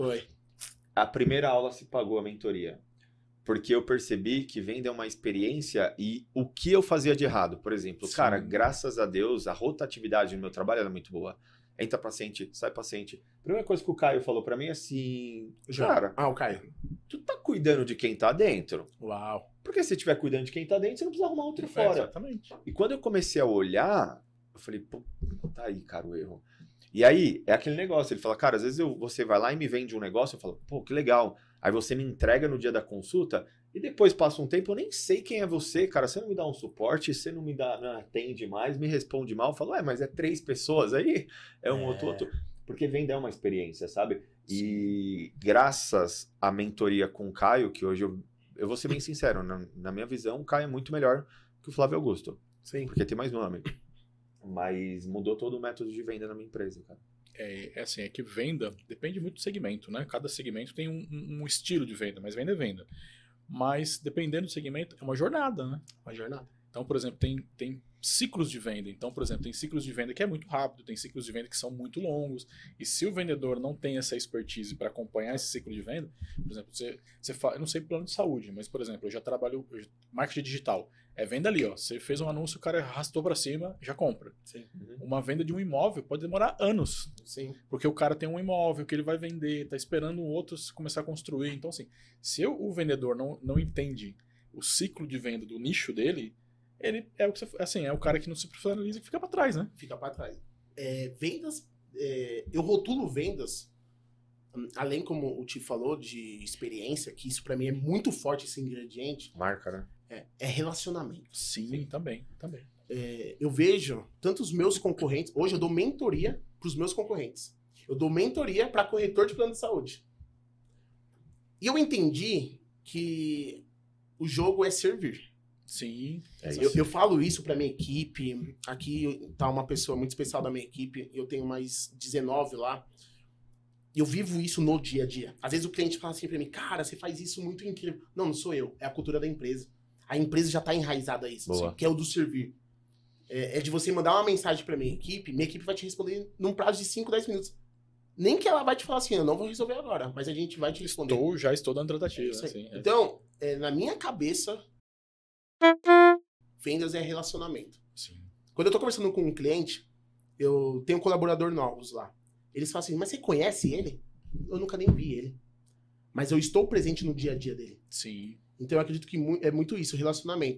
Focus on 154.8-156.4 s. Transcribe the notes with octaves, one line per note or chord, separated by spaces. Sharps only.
E4
F4